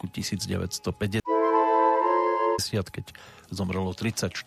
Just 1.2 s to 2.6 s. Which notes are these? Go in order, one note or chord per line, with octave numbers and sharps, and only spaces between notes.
E4 A4 C5 B5
C6
A5 B5
E4 A4 C5
B5
F4 A4 C#5 A#5 C6
F4 A4 C#5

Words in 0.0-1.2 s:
1950,